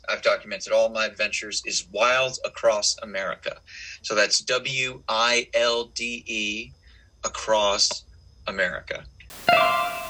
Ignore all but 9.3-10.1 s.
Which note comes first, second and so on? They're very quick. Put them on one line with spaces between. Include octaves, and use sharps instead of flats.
F5 E5 D6 C6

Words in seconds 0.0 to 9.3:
I've documented all my adventures. Is Wilde Across America. So that's W I L D E across America.